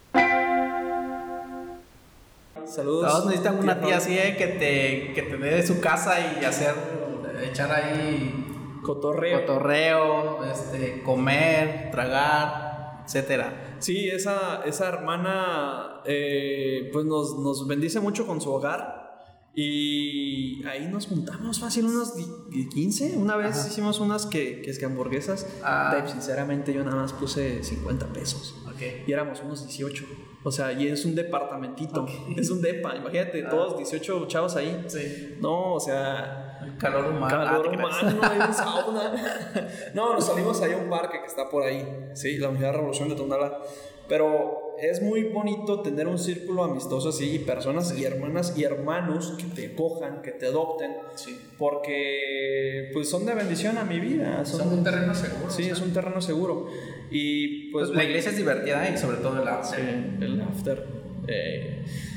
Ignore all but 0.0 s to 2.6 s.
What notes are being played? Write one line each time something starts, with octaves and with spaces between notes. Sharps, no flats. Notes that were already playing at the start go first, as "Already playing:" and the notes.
C4 F4 G5 B6 D7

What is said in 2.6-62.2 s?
Saludos. Todos necesitan una tía así eh, que te, que te dé de su casa y hacer, echar ahí Cotorreo. cotorreo, este, comer, tragar, etcétera. Sí, esa, esa hermana eh, pues nos, nos bendice mucho con su hogar y ahí nos juntamos fácil unos di- 15. Una vez Ajá. hicimos unas que, que es que hamburguesas. Ah. Sinceramente yo nada más puse 50 pesos. Ok. Y éramos unos 18. O sea, y es un departamentito. Es un depa. Imagínate, Ah. todos 18 chavos ahí. Sí. No, o sea, El calor humano. calor Ah, creas. humano, hay un sauna. no, nos salimos ahí a un parque que está por ahí, sí, la Unidad de Revolución de Tonala. Pero es muy bonito tener un círculo amistoso así, y personas y hermanas y hermanos que te cojan, que te adopten, Sí. porque pues son de bendición a mi vida. Son, Son un terreno seguro. sí, o sea. es un terreno seguro. Y pues... Pues la iglesia es divertida y sobre todo el Sí, after. el after. Eh,